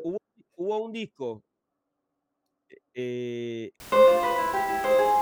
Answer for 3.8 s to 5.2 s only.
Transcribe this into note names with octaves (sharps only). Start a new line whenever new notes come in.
D4 C5
F4
B4
E4
G4
E4
D#4 C5
G#4